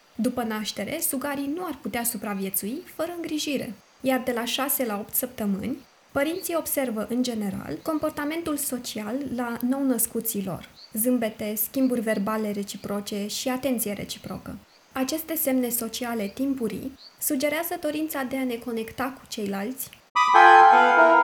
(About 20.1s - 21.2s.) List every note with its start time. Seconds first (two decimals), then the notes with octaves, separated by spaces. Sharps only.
20.16 B5 D6 D#6
20.34 F4 A4 G5 G#5
20.72 B3 F5 F#5
20.97 E4 A#4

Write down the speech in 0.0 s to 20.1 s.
După naștere, sugarii nu ar putea supraviețui fără îngrijire, iar de la 6 la 8 săptămâni, Părinții observă, în general, comportamentul social la nou-născuților, zâmbete, schimburi verbale reciproce și atenție reciprocă. Aceste semne sociale timpurii sugerează dorința de a ne conecta cu ceilalți